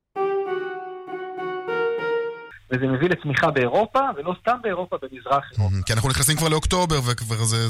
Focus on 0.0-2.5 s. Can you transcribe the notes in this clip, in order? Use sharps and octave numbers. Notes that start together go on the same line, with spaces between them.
G4
F#4
F#4
F#4
A#4
A#4